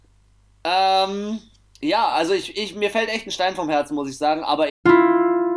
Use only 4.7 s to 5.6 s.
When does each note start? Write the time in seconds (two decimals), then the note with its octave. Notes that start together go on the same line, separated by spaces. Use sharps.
4.85 E4 F4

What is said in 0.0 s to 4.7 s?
Ähm, ja, also ich, ich, mir fällt echt ein Stein vom Herzen, muss ich sagen, aber